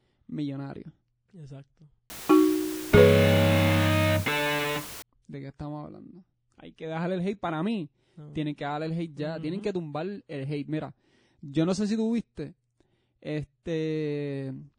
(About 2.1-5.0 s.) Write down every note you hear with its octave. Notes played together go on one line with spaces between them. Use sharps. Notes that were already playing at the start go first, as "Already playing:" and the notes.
D#4 F#4
G2 E3 A#3 D#4 G#4 B4 C#5
D3 A4